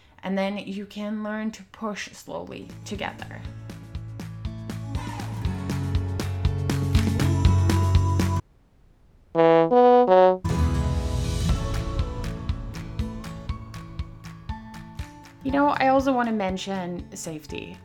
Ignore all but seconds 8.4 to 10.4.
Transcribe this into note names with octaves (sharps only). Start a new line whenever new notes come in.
E3
B3
F#3